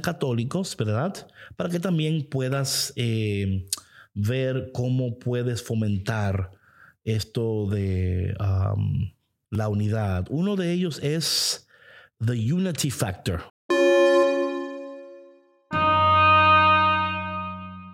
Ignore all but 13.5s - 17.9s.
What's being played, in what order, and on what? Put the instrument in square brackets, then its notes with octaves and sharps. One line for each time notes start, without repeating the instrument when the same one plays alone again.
[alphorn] C#4 [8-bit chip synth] F4
[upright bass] F#2 [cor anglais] D#4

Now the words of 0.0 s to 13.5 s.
católicos, ¿verdad? Para que también puedas em, ver cómo puedes fomentar esto de la unidad. Uno de ellos es The Unity Factor,